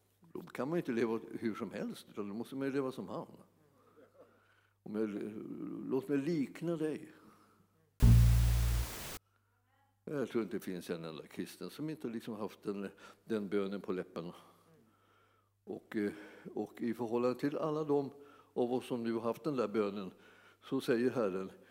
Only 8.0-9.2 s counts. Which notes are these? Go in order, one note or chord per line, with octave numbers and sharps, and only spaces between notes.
A#1